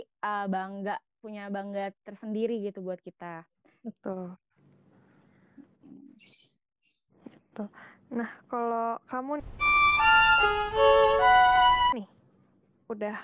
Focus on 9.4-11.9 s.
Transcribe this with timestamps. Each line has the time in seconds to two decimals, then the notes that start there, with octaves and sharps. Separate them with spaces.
9.61 D6
9.99 A5 F6
10.41 G#4
10.74 A4 C#5
11.21 F#5 B5
11.58 B5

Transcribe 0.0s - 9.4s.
uh, bangga, punya bangga tersendiri gitu buat kita. Betul. Gitu. Nah, kalau kamu